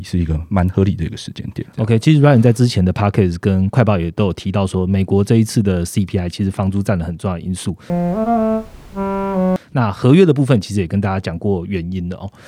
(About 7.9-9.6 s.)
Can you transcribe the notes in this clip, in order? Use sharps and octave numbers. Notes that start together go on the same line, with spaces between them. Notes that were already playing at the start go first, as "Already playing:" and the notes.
Already playing: F3
A3
A#3
A3
G3
F#3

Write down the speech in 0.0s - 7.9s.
是一个蛮合理的一个时间点。OK，其实 Ryan 在之前的 p a c k a g e 跟快报也都有提到说，美国这一次的 CPI 其实房租占了很重要因素。